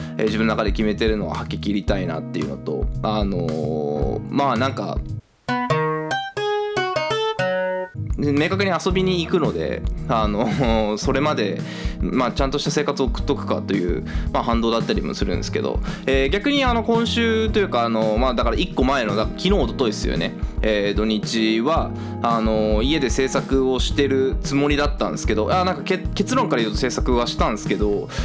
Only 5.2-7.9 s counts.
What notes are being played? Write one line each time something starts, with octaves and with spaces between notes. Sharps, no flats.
B3
D#3
G5
G#4
F#4
D#4
A4
F#3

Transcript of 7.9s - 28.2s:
明確に遊びに行くのであの それまで、まあ、ちゃんとした生活を送っとくかという、まあ、反動だったりもするんですけど、えー逆にあの今週というかあの、まあ、だから1個前の昨日一昨日ですよね、えー土日は あの家で制作をしてるつもりだったんですけどあなんか結論から言うと制作はしたんですけど